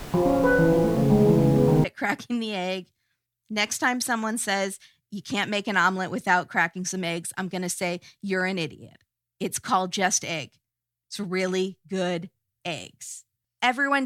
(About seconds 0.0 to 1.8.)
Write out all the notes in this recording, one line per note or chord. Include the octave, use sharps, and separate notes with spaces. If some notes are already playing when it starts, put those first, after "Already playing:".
F3
C#4
B4
E3
F3
A3
C#3
G#3
E3
C#3
B3
D#3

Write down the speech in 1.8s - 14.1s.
at cracking the egg. Next time someone says you can't make an omelet without cracking some eggs, I'm going to say you're an idiot. It's called just egg. It's really good eggs. Everyone,